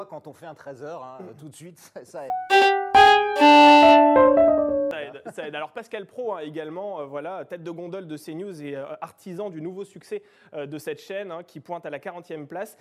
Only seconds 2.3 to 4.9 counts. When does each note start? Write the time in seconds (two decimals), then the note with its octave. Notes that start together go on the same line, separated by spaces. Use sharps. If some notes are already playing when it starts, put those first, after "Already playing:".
Already playing: F#5
2.51 G4
2.95 G#4 G5
3.38 D4
3.83 E5
4.16 C5
4.25 C#5
4.37 E5
4.48 D#5
4.58 D5
4.69 C#5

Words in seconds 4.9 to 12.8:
Ça aide, ça aide. Alors Pascal Pro, également, euh, voilà, tête de gondole de CNews et euh, artisan du nouveau succès euh, de cette chaîne, hein, qui pointe à la 40e place.